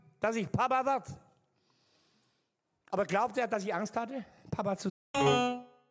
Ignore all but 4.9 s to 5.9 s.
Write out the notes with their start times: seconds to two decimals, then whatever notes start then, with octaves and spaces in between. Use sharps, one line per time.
5.15 C#4
5.21 C#3
5.26 B3